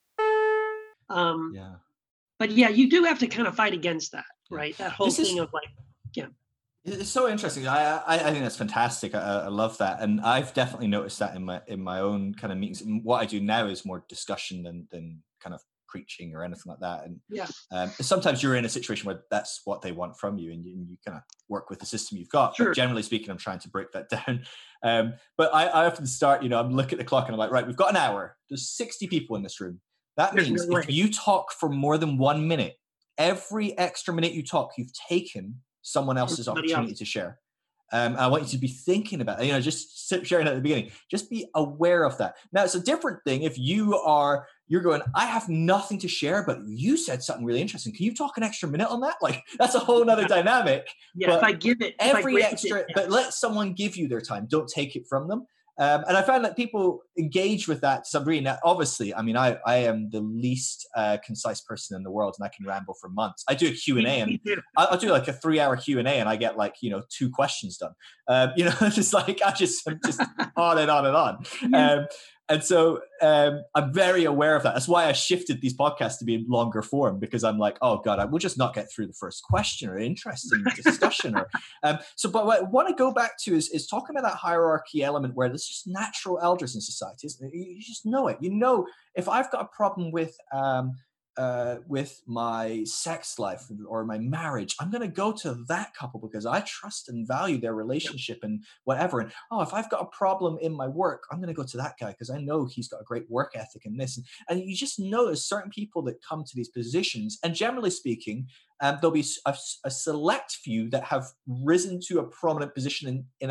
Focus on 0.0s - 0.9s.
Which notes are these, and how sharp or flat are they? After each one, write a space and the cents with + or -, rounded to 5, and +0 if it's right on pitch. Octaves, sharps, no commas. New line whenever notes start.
A4 -25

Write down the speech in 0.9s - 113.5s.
Um, Yeah. But yeah, you do have to kind of fight against that, Yeah. right? That whole This is- thing of like, It's so interesting. I, I I think that's fantastic. I, I love that, and I've definitely noticed that in my in my own kind of meetings. And what I do now is more discussion than than kind of preaching or anything like that. And Yeah. um, sometimes you're in a situation where that's what they want from you, and you, you kind of work with the system you've got. Sure. But generally speaking, I'm trying to break that down. Um, but I, I often start, you know, I'm looking at the clock and I'm like, right, we've got an hour. There's 60 people in this room. That There's means no if you talk for more than one minute, every extra minute you talk, you've taken someone else's opportunity else. to share. Um, I want you to be thinking about, it, you know, just sharing at the beginning. Just be aware of that. Now, it's a different thing if you are, you're going, I have nothing to share, but you said something really interesting. Can you talk an extra minute on that? Like, that's a whole nother dynamic. yeah, if I give it Every break it extra, but let someone give you their time. Don't take it from them. Um, and I found that people engage with that to some degree. Now, obviously, I mean, I, I am the least uh, concise person in the world, and I can ramble for months. I do a Q and A, and I'll, do like a three hour Q and A and I get like, you know, two questions done. Um, you know, just like, I just, I'm just on and on and on. Um, and so um, I'm very aware of that. That's why I shifted these podcasts to be in longer form because I'm like, oh God, I will just not get through the first question or interesting discussion. Or um, so, but what I want to go back to is, is talking about that hierarchy element where there's just natural elders in society. You you just know it. You know, if I've got a problem with um, uh, with my sex life or my marriage, I'm going to go to that couple because I trust and value their relationship and whatever. And oh, if I've got a problem in my work, I'm going to go to that guy because I know he's got a great work ethic and this. And, and you just know there's certain people that come to these positions. And generally speaking, um, there'll be a select few that have risen to a prominent position in, in